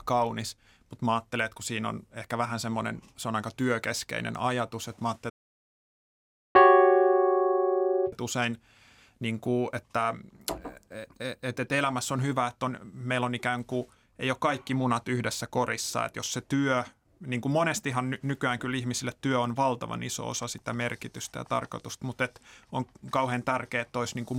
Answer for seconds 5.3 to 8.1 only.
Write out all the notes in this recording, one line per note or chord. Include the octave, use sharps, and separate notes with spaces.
F#4 G4 C#5